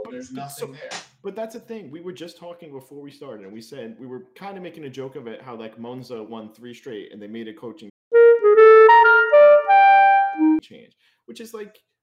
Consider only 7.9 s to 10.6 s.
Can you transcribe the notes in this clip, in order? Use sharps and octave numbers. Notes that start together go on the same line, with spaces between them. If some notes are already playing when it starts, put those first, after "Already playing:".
A#4
G#4
A4
A#5
F6
D5
G5
D#4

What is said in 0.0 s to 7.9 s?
but- There's nothing so- there. But that's the thing. We were just talking before we started, and we said we were kind of making a joke of it how like Monza won three straight and they made a coaching